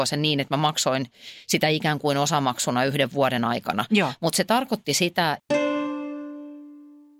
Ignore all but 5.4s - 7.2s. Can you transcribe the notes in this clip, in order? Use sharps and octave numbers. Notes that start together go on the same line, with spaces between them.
D4 C5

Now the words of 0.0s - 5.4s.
sen niin, että mä maksoin sitä ikään kuin osamaksuna yhden vuoden aikana. Mutta se tarkoitti sitä,